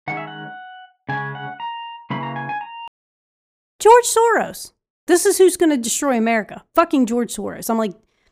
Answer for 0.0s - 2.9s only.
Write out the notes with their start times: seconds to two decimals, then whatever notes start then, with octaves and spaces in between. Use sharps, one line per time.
0.08 D#3 G#3 C#4 F#5
0.17 E5
0.27 F#5
1.09 C#3 G#3 C#4 G#5
1.35 F#5
1.60 A#5
2.10 C#3 E3 A#3 C#4 B5
2.23 A#5
2.36 G#5
2.49 G#5
2.61 A#5